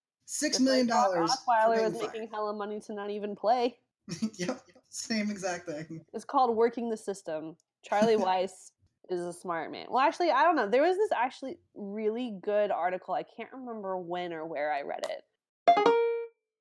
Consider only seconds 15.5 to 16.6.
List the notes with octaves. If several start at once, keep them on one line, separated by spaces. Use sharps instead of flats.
F5
G#4
A#4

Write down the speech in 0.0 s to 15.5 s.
Six Just million like dollars. for Osweiler was making hella money to not even play. yep, yep, same exact thing. It's called working the system. Charlie Weis is a smart man. Well, actually, I don't know. There was this actually really good article. I can't remember when or where I read it